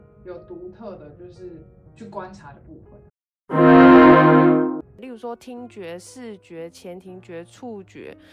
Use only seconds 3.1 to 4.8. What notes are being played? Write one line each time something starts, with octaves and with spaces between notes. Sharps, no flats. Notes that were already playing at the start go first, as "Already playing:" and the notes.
D#3 C4 D#4 F4